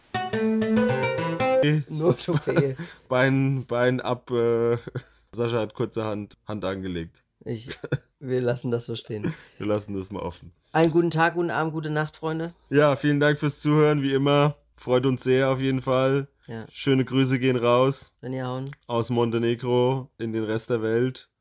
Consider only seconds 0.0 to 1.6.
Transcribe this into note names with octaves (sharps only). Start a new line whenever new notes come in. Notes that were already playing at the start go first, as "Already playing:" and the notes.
F#4
A3
A3
B3
C3
A#4
E3
C4